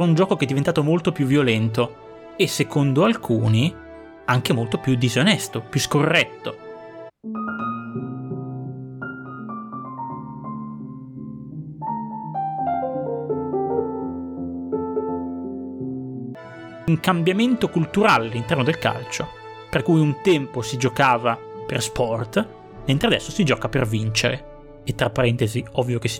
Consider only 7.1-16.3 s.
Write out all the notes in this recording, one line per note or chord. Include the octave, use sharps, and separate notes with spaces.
A3
D#6
F6
A#2 D#6
C2
C2
C2
C2 F6
D#6
A3
D6
C3 D6
C6
A#5
D2 C6
A3 C6
C3
D2
D#3
A5
A3 A#5
A5
D#3
G5
F2 G5
F5
G5
C5
D3
A#4
F2 A4
G4
F2 A#4
A4
F2
F2
F2 A4
A4
F2
G3
C2
A#2